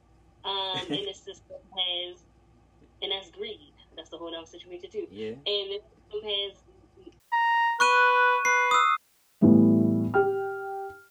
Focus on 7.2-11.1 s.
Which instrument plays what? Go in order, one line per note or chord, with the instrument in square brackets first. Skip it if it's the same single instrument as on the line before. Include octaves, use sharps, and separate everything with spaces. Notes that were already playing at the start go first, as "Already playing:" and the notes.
[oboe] A#5
[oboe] B4 [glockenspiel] C#6 F#6 D#7
[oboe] B4 [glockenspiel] C7
[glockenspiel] D#6 E6
[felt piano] A2 E3 G3 A3 B3
G4 G5 F6